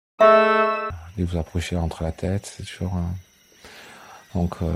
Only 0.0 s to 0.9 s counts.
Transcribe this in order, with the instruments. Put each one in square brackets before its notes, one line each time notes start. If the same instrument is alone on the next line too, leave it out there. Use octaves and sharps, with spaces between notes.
[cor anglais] A3 [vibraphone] G#4 D#5 [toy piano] E5 [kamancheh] E6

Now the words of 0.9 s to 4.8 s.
Dès que vous approchez entre la tête, c'est toujours. Donc,